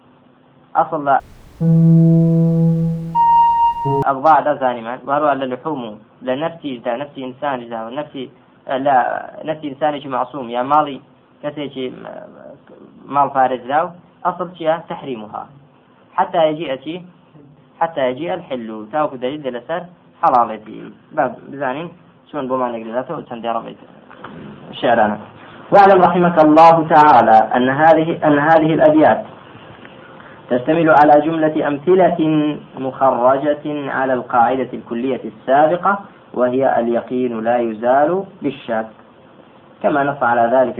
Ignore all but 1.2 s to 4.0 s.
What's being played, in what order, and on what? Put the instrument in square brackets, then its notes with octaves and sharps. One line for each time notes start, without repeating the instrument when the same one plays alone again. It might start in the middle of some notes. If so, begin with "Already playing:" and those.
[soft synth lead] E3
A#5
C#3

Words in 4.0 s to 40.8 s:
ئەڵبا دەزانیمان واروە لە لحوم و لە نەفتیشدا نەفتی ئینسانیدا و نەفتی لە نەفتی ئینسانێکی معسووم یا ماڵی کەسێکی فارز داو أصل شيء تحريمها. حتى يجيء شيء حتى يجيء الحل. تاوك دليل حلالتي باب بزانين شون بما نقدر وتندي ربيت. شعرنا وأعلم رحمك الله تعالى أن هذه أن هذه الأبيات تشتمل على جملة أمثلة مخرجة على القاعدة الكلية السابقة وهي اليقين لا يزال بالشك كما نص على ذلك